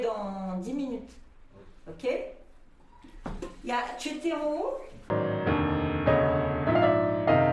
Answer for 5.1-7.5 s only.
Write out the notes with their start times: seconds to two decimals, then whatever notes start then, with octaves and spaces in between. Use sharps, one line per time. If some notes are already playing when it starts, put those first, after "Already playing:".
Already playing: A1 G#2 D#3 F#3 C5 D5
5.46 F1 D#2 D3
6.06 E1 D2 C#3 C#5 D#5
6.67 A#1 G#2 F3 E5
6.75 F5
6.82 D5 E5
7.27 F#1 C3 D#3 D#5 F5